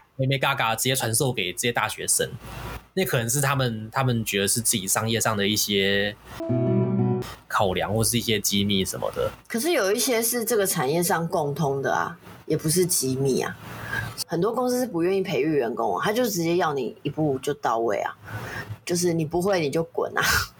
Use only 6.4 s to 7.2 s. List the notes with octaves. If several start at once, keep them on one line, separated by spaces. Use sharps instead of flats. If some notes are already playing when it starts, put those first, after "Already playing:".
Already playing: E4
B2
G3
G3
B2 F#4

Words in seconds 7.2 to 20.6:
考量，或是一些机密什么的。可是有一些是这个产业上共通的啊，也不是机密啊。很多公司是不愿意培育员工啊，他就直接要你一步就到位啊，就是你不会你就滚啊。